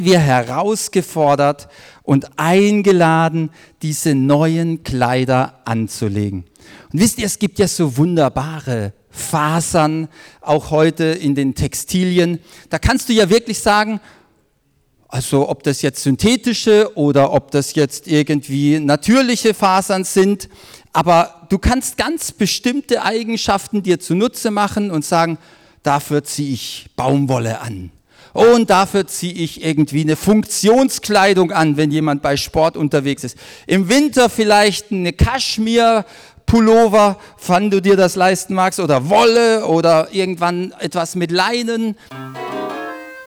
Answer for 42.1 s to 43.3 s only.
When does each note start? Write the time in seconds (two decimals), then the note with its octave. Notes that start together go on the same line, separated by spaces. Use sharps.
42.11 C3
42.35 A#3 B3 F#4 A4 E5
42.48 C#3 G#3 B3 D#4 G4
42.69 D#4 F4 A4 C#5 F5 G#5
42.88 C5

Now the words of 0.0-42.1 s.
wir herausgefordert und eingeladen, diese neuen Kleider anzulegen. Und wisst ihr, es gibt ja so wunderbare Fasern, auch heute in den Textilien. Da kannst du ja wirklich sagen, also ob das jetzt synthetische oder ob das jetzt irgendwie natürliche Fasern sind. Aber du kannst ganz bestimmte Eigenschaften dir zunutze machen und sagen, dafür ziehe ich Baumwolle an. Und dafür ziehe ich irgendwie eine Funktionskleidung an, wenn jemand bei Sport unterwegs ist. Im Winter vielleicht eine Kaschmir, Pullover, wann du dir das leisten magst, oder Wolle oder irgendwann etwas mit Leinen.